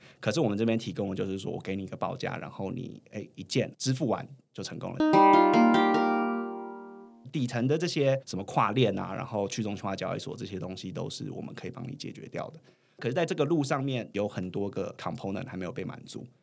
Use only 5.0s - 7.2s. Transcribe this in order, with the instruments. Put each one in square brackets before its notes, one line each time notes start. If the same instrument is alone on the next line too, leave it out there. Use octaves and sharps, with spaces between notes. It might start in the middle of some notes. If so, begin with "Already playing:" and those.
Already playing: [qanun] D#4
G3
F4
A#3
G4
A#4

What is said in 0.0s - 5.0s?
可是我们这边提供的就是说我给你一个报价，然后你哎一键支付完就成功了。